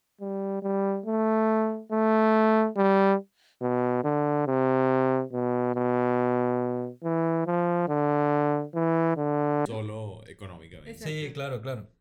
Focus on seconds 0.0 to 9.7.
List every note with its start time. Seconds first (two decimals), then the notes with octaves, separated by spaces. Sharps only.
0.21 G3
0.63 G3
1.06 A3
1.92 A3
2.77 G3
3.62 B2
4.04 D3
4.47 C3
5.33 B2
5.75 B2
7.04 E3
7.46 F3
7.88 D3
8.75 E3
9.17 D3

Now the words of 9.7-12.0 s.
solo económicamente. Exacto. Sí, claro, claro.